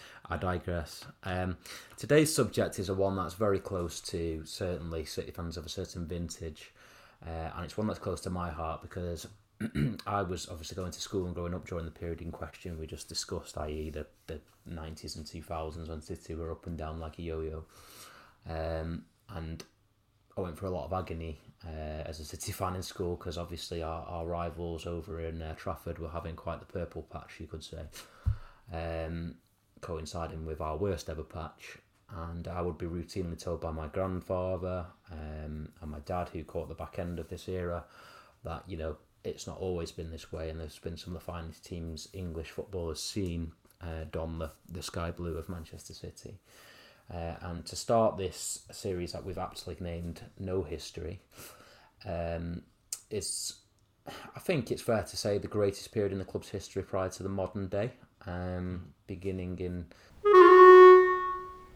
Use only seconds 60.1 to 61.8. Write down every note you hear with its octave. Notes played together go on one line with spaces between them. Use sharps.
G#4
F#4
F4
F#4